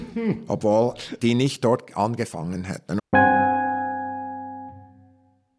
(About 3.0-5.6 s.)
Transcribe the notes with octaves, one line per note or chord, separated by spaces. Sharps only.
G2 C4 F#5 G#5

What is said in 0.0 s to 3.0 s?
obwohl die nicht dort angefangen hätten.